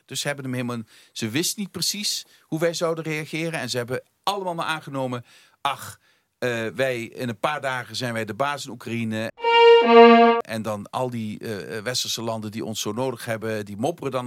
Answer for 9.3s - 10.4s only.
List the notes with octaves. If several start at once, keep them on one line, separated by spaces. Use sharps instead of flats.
A#4
A#3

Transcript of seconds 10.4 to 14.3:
En dan al die uh, westerse landen die ons zo nodig hebben, die mopperen dan